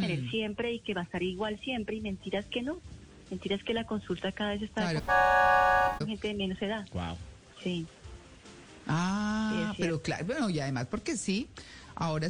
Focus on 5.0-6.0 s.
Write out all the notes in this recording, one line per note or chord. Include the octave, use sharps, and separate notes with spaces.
C#5 D5 F#5 G#5 A#5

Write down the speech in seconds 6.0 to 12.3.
con gente de menos edad. Wow. Sí. Ah, Sí, es pero claro, bueno, y además porque sí, ahora